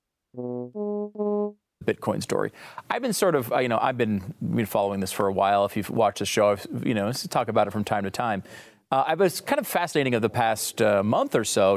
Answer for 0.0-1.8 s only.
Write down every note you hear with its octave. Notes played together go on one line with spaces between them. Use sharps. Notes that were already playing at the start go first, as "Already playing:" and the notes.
B2
G#3
G#3